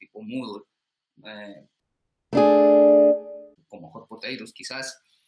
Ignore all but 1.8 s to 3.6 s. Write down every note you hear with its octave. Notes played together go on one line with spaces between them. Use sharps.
A3 D4 G#4